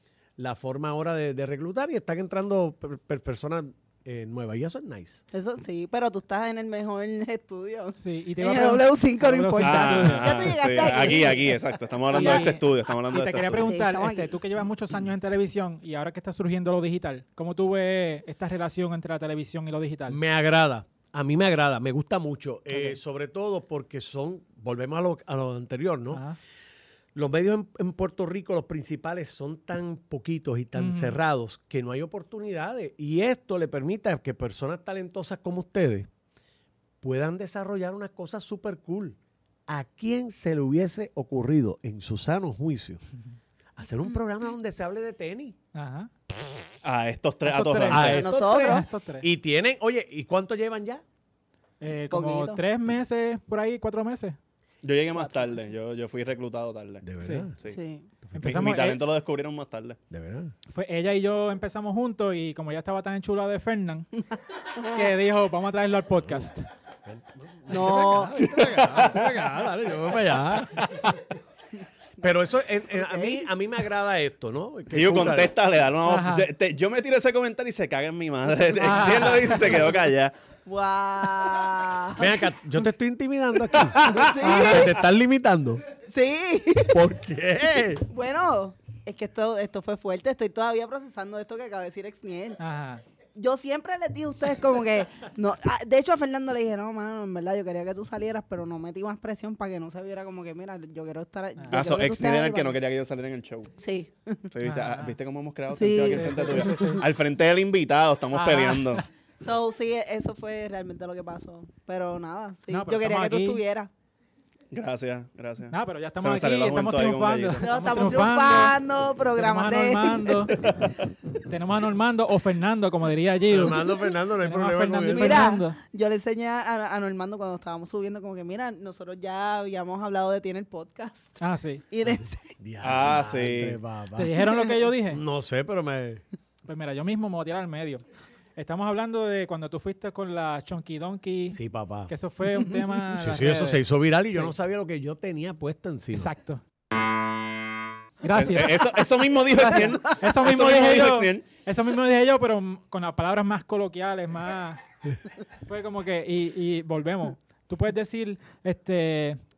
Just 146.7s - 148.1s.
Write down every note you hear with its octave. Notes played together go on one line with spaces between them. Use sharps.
A2